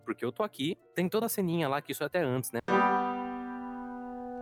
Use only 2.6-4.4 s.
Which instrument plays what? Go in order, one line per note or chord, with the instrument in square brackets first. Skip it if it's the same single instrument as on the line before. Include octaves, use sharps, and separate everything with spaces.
[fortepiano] G3 G4 [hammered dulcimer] B3 G5